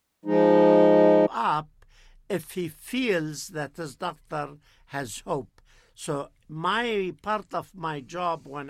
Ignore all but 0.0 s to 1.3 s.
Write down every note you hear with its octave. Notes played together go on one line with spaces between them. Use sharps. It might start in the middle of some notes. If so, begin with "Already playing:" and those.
F3 G#3 D#4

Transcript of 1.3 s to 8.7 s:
up if he feels that his doctor has hope. So my part of my job when